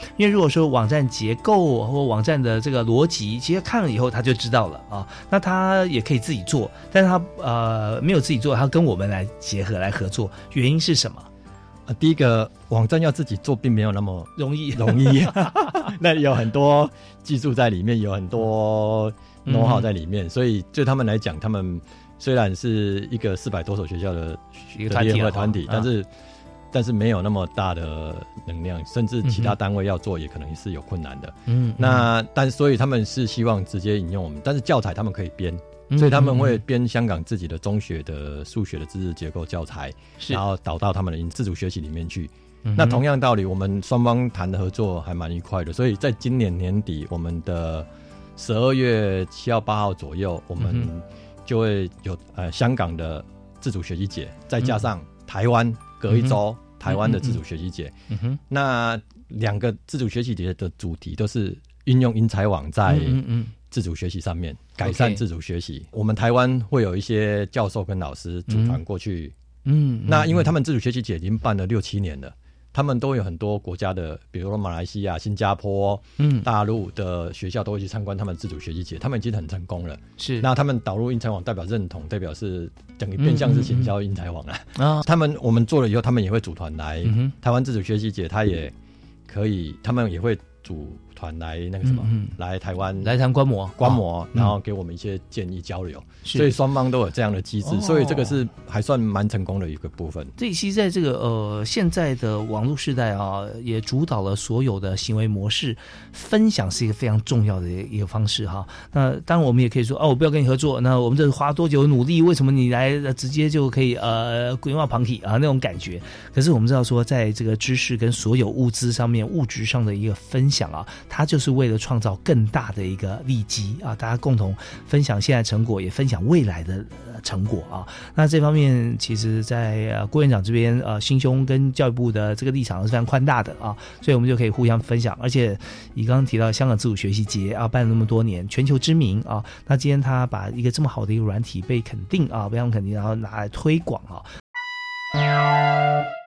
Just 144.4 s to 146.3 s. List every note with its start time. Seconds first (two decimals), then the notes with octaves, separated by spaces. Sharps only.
144.56 B5
145.14 D3 E5 F5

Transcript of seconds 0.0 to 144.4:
因为如果说网站结构或网站的这个逻辑，其实看了以后他就知道了啊。那他也可以自己做，但是他呃没有自己做，他跟我们来结合来合作，原因是什么？啊，第一个网站要自己做，并没有那么容易容易，那有很多技术在里面，有很多 know how 在里面，所以对他们来讲，他们 虽然是一个四百多所学校的一个团体的联合团体，哈但是、但是没有那么大的能量，甚至其他单位要做也可能是有困难的。嗯，那但所以他们是希望直接引用我们，但是教材他们可以编。嗯所以他们会嗯编香港自己的中学的数学的知识结构教材，然后导到他们的自主学习里面去。嗯那同样道理，我们双方谈的合作还蛮愉快的，所以在今年年底，我们的十二月七号、八号左右，我们嗯就会有呃香港的自主学习节，再加上台湾隔一周、台湾的自主学习节。嗯哼，那两个自主学习节的主题都是运用英才网在嗯自主学习上面，改善自主学习。我们台湾会有一些教授跟老师组团过去，嗯，那因为他们自主学习节已经办了六七年了。他们都有很多国家的，比如说马来西亚、新加坡、嗯。大陆的学校都会去参观他们自主学习节，他们已经很成功了。是。那他们导入英才网，代表认同，代表是等于变相是行销英才网啊。啊，他们我们做了以后，他们也会组团来、嗯台湾自主学习节，他也可以，他们也会组团来那个什么，嗯嗯来台湾来谈观摩观摩，嗯然后给我们一些建议交流，所以双方都有这样的机制，哦所以这个是还算蛮成功的一个部分。这其实在这个呃现在的网络时代啊，也主导了所有的行为模式。分享是一个非常重要的一个方式哈。那当然我们也可以说哦，我不要跟你合作，那我们这是花多久努力？为什么你来呃直接就可以呃规划旁体啊那种感觉？可是我们知道说，在这个知识跟所有物资上面物质上的一个分享啊，它就是为了创造更大的一个利基啊，大家共同分享现在成果，也分享未来的呃成果啊。那这方面其实在，呃郭院长这边呃心胸跟教育部的这个立场是非常宽大的啊，所以我们就可以互相分享。而且你刚刚提到香港自主学习节啊，办了那么多年，全球知名啊，那今天他把一个这么好的一个软体被肯定啊，非常肯定，然后拿来推广啊，